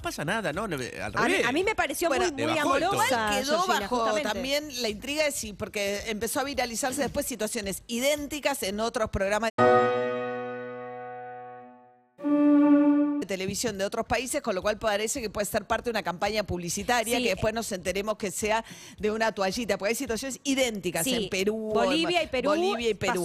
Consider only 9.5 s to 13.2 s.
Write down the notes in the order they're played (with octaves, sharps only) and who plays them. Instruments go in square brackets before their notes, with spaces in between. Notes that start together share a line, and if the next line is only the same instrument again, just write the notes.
[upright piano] B2 B3 F#4 D#5 D#6 A#6
[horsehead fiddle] D4